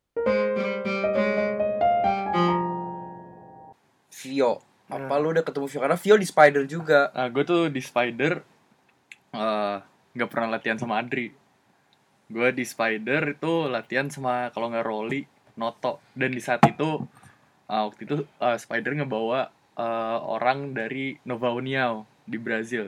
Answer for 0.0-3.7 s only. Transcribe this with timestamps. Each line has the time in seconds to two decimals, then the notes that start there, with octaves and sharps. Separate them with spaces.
0.16 A#4
0.26 G#3 C5
0.56 G3
0.85 G3
1.04 D#5
1.15 G#3 C#5
1.37 D#5
1.59 D#5
1.81 F5
2.04 G3 G5
2.26 G#5
2.34 F3
2.48 A#5